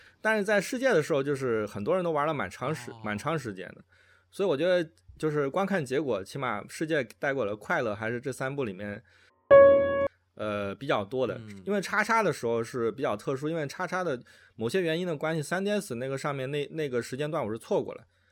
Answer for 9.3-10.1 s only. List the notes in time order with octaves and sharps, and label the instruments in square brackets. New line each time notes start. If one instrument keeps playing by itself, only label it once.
[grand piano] C#5